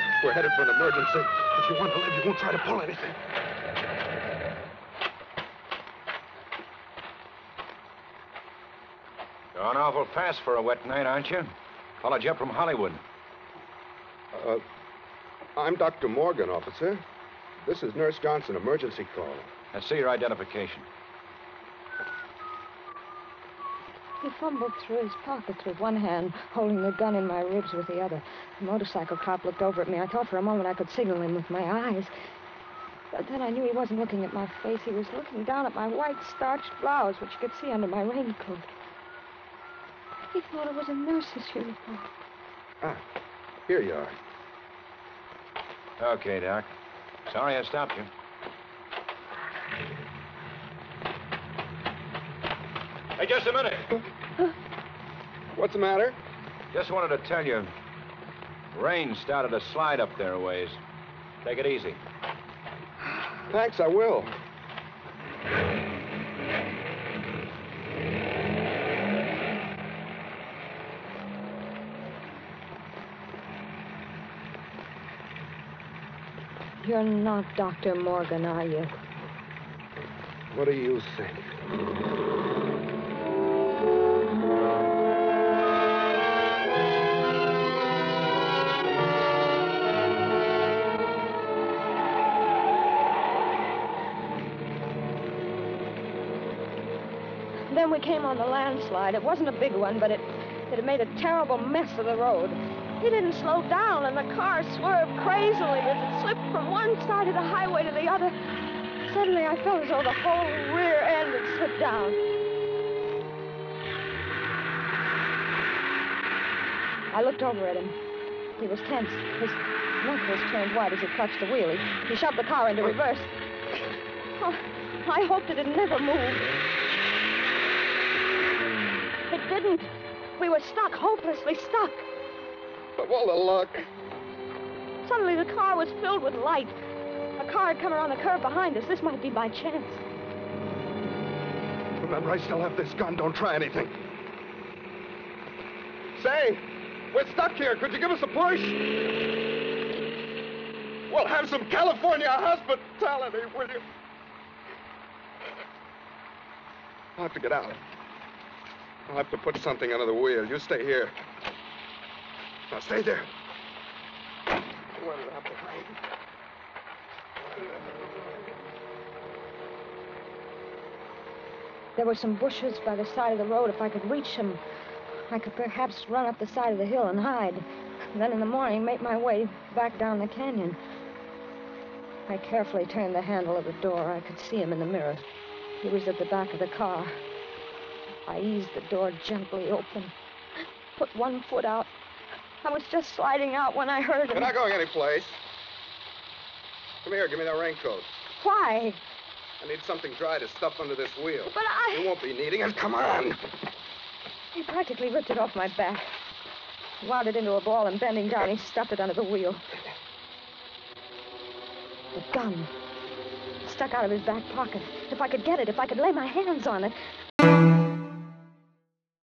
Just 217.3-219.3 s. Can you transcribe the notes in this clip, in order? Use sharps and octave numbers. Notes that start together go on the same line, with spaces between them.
E3 D4